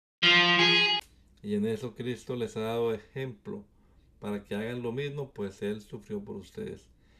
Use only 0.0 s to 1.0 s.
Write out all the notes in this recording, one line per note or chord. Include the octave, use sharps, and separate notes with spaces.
F3
G#4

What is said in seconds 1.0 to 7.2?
Y en eso Cristo les ha dado ejemplo para que hagan lo mismo, pues Él sufrió por ustedes.